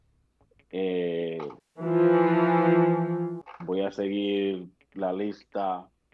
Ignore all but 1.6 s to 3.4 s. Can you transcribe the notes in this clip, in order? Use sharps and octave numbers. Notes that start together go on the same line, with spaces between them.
E3 F3